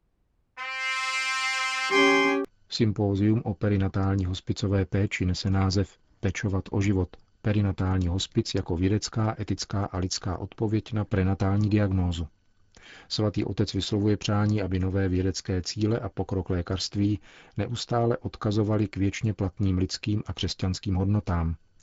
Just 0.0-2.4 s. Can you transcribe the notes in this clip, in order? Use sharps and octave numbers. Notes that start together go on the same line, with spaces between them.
C4
C#4 G4 G5 G#5 C6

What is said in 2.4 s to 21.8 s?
Sympózium o perinatální hospicové péči nese název Pečovat o život. Perinatální hospic jako vědecká, etická a lidská odpověď na prenatální diagnózu. Svatý otec vyslovuje přání, aby nové vědecké cíle a pokrok lékařství neustále odkazovali k věčně platným lidským a křesťanským hodnotám,